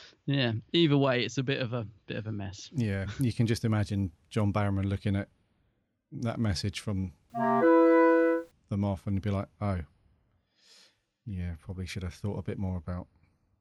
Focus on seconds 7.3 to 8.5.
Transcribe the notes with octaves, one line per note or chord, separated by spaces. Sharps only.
C3 A#3
E4 B4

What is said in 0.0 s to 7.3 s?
yeah, either way, it's a bit of a bit of a mess. yeah, you can just imagine John Barrowman looking at that message from